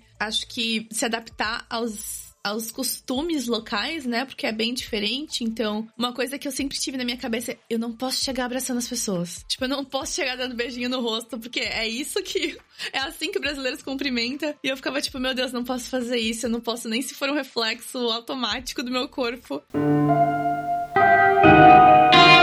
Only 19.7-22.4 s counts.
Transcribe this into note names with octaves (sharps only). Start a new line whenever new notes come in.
D3
F5
G4 F5 D#6
C#2 D#3 D#4 D#5 F#5
D#3 F4 F#4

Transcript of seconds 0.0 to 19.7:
Acho que se adaptar aos aos costumes locais, né? Porque é bem diferente. Então, uma coisa que eu sempre tive na minha cabeça é: eu não posso chegar abraçando as pessoas. Tipo, eu não posso chegar dando beijinho no rosto, porque é isso que. É assim que o brasileiro se cumprimenta. E eu ficava tipo: meu Deus, não posso fazer isso. Eu não posso nem se for um reflexo automático do meu corpo.